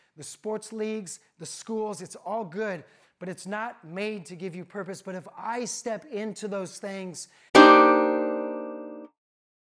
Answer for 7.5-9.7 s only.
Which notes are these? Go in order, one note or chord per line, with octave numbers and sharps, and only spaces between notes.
A#3 D4 D#4 G4 C5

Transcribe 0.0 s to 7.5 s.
The sports leagues, the schools, it's all good, but it's not made to give you purpose. But if I step into those things